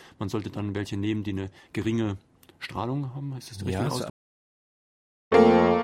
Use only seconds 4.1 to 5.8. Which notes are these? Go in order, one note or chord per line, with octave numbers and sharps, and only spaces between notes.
F2 A3 A#3